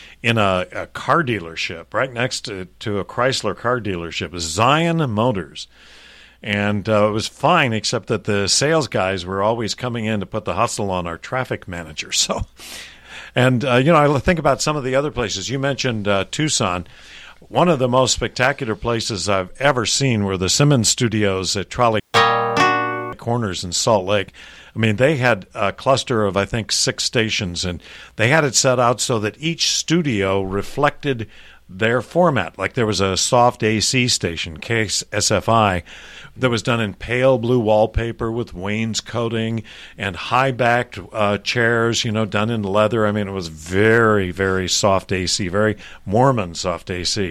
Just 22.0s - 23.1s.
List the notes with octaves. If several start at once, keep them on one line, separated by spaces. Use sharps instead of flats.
A#2 G3 C#5 D#5
D4 F#4